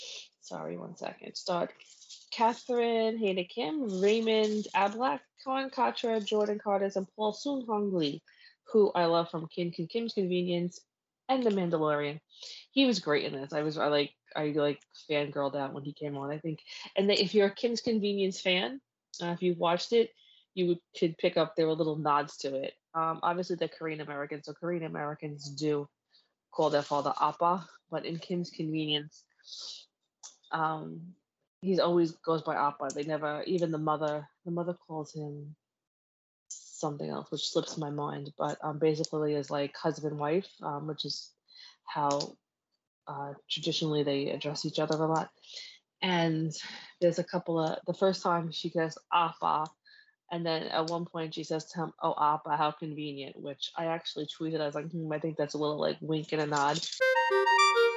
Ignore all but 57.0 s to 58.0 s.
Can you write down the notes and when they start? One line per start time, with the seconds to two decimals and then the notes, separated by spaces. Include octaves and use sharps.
57.01 C5
57.16 A#5
57.31 G4
57.46 A#5
57.59 D6
57.75 A#4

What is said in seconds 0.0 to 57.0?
Sorry, one second. Starred Catherine Haena Kim, Raymond Ablack, Khan Katra, Jordan Carter, and Paul Sun-Hyung Lee, who I love from Kim Kim Kim's Convenience and The Mandalorian. He was great in this. I was I like I like fangirled out when he came on. I think, and if you're a Kim's Convenience fan, uh, if you watched it, you could pick up there were little nods to it. Um, obviously, they're Korean Americans, so Korean Americans do call their father Appa, but in Kim's Convenience, um, he's always goes by Appa. They never, even the mother, the mother calls him something else, which slips my mind, but um, basically is like husband wife, um, which is how uh, traditionally they address each other a lot. And there's a couple of the first time she goes Appa, and then at one point she says to him, "Oh, Appa, how convenient." Which I actually tweeted. I was like, hmm, I think that's a little like wink and a nod.